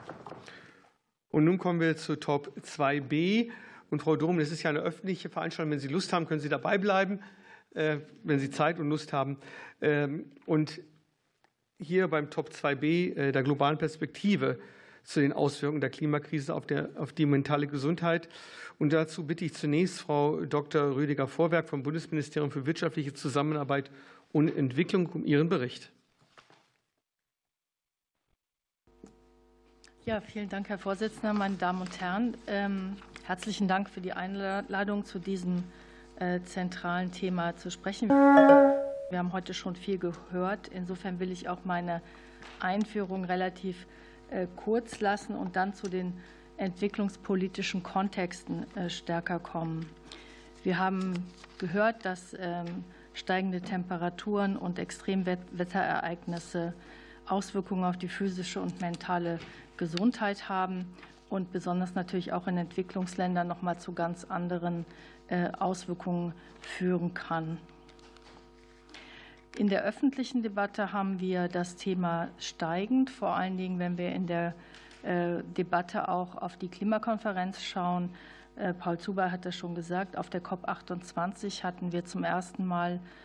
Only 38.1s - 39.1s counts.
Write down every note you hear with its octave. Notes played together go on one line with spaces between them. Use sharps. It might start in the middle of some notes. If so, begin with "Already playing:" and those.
Already playing: C#4 C#5
D#5
C#5